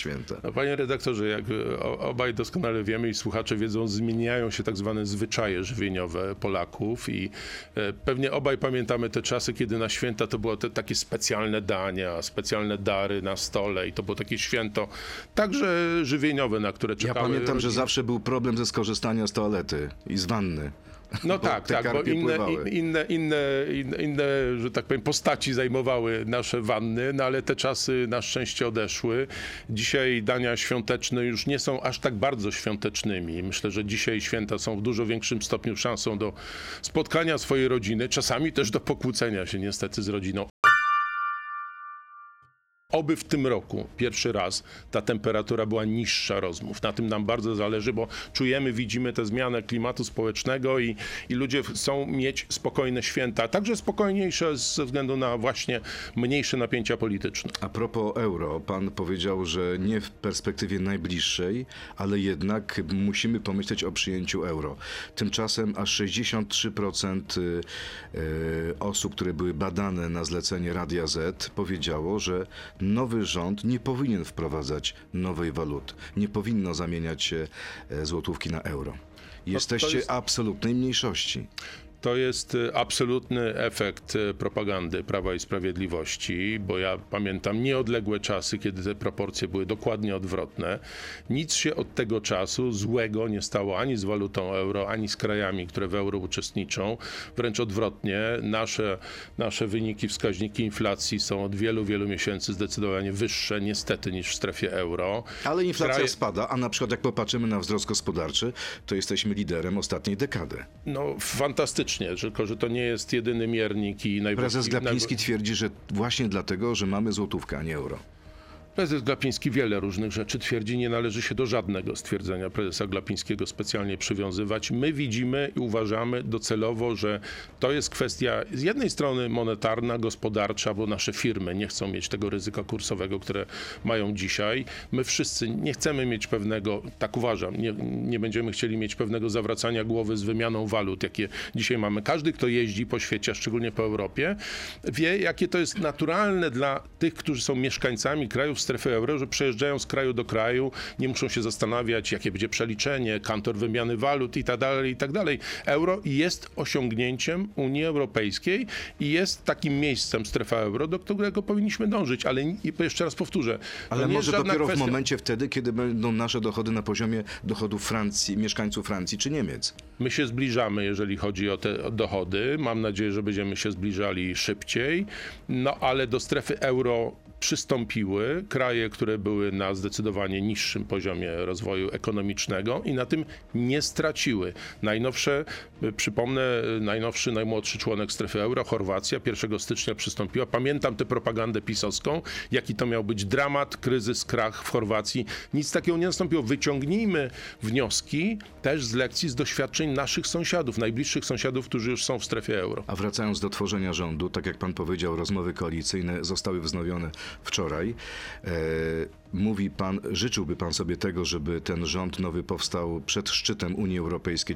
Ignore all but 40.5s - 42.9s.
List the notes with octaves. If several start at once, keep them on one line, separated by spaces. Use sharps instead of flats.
D6 F6 F#6 A6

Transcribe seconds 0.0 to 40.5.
święta. No, Panie redaktorze, jak e, obaj doskonale wiemy i słuchacze wiedzą, zmieniają się tak zwane zwyczaje żywieniowe Polaków i e, pewnie obaj pamiętamy te czasy, kiedy na święta to było te takie specjalne dania, specjalne dary na stole i to było takie święto także żywieniowe, na które Ja czekały pamiętam, że zawsze był problem ze skorzystania z toalety i z wanny. No bo tak, tak, bo inne, inne, inne, inne, inne, że tak powiem, postaci zajmowały nasze wanny, no ale te czasy na szczęście odeszły. Dzisiaj dania świąteczne już nie są aż tak bardzo świątecznymi. Myślę, że dzisiaj święta są w dużo większym stopniu szansą do spotkania swojej rodziny, czasami też do pokłócenia się niestety z rodziną.